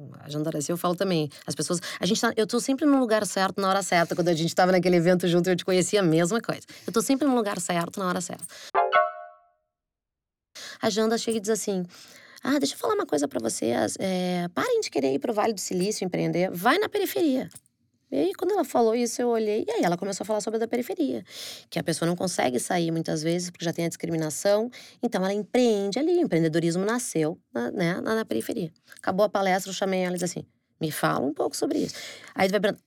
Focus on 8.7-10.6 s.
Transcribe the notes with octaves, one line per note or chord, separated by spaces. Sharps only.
G4 A4 C5 D5 F5 G#5
D#5 F5 C#6 E6 F#6